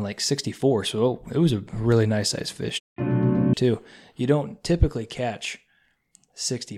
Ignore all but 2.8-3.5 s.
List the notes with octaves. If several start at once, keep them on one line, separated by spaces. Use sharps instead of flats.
C3 F#3 A3 D4 F4
B2
C3
C3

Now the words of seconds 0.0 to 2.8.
like 64. So it was a really nice sized fish,